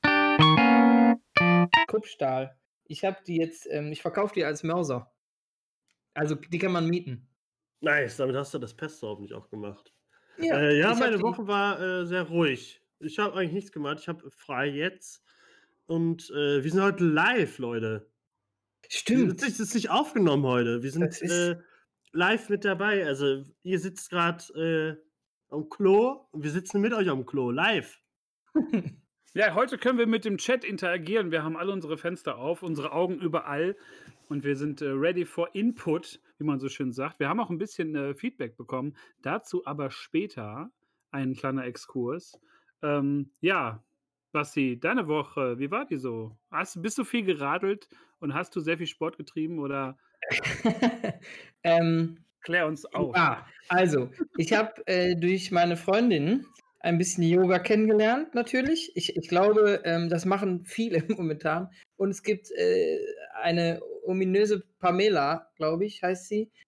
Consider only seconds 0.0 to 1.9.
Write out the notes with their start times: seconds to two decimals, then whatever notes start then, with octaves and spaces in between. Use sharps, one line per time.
0.04 D4 G4
0.39 D#3 D#5 C#6
0.57 A#3 B3 C#4 F5 G#5
1.37 F3 D5
1.74 E4 A#5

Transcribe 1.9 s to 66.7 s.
Kruppstahl. Ich habe die jetzt, ähm, ich verkaufe die als Mörser. Also die kann man mieten. Nice, damit hast du das Pesto hoffentlich auch gemacht. Ja, äh, ja meine Woche war äh, sehr ruhig. Ich habe eigentlich nichts gemacht. Ich habe frei jetzt. Und äh, wir sind heute live, Leute. Stimmt. Das ist nicht aufgenommen heute. Wir sind äh, live mit dabei. Also, ihr sitzt gerade äh, am Klo und wir sitzen mit euch am Klo, live. Ja, heute können wir mit dem Chat interagieren. Wir haben alle unsere Fenster auf, unsere Augen überall und wir sind äh, ready for Input, wie man so schön sagt. Wir haben auch ein bisschen äh, Feedback bekommen, dazu aber später ein kleiner Exkurs. Ähm, ja, Basti, deine Woche, wie war die so? Hast, bist du viel geradelt und hast du sehr viel Sport getrieben oder ähm, klär uns auf? Ah, also, ich habe äh, durch meine Freundin ein bisschen Yoga kennengelernt, natürlich. Ich, ich glaube, ähm, das machen viele momentan. Und es gibt äh, eine ominöse Pamela, glaube ich, heißt sie.